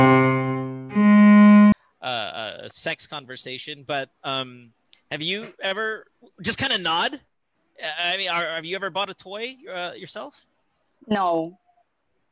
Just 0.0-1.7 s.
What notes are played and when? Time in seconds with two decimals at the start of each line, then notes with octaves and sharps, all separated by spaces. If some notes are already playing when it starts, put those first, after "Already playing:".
Already playing: C3
0.94 G#3